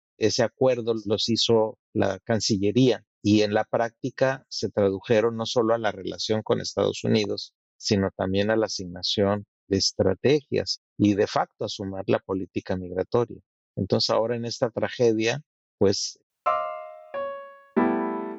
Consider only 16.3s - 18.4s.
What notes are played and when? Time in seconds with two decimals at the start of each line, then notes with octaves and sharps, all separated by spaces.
16.46 D#5 F5 C6 D6 E6
17.14 C#5
17.77 G3 A3 B3 E4 G4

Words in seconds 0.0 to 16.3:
Ese acuerdo los hizo la Cancillería y en la práctica se tradujeron no solo a la relación con Estados Unidos, sino también a la asignación de estrategias y de facto a sumar la política migratoria. Entonces ahora en esta tragedia, pues